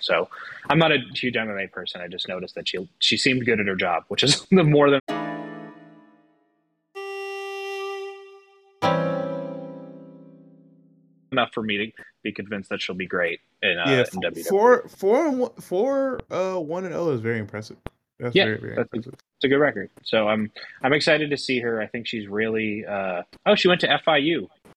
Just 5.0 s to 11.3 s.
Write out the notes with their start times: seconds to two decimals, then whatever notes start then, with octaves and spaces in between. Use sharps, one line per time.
5.08 E3 A3 D4 D#4 G#4 F5
6.96 G4
8.82 E3 G3 C4 C#4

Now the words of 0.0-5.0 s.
So I'm not a huge MMA person. I just noticed that she she seemed good at her job, which is more than